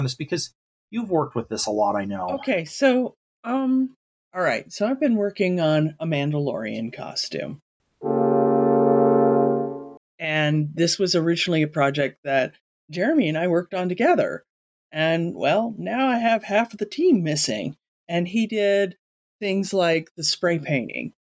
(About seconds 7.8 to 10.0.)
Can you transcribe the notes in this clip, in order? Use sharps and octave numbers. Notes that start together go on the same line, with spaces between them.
C#3 A#3 F4 G4 A4